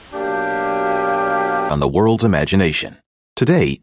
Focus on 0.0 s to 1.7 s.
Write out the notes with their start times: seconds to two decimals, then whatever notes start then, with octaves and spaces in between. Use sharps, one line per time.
0.11 B2 F#3 A#3 D4 G4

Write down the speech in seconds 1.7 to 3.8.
on the world's imagination. Today,